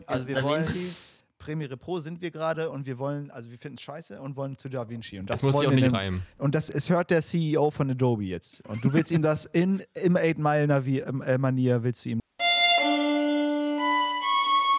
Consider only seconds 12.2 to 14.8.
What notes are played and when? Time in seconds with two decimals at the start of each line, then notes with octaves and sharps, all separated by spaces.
12.41 F5
12.81 D4
13.80 B5
14.23 C#6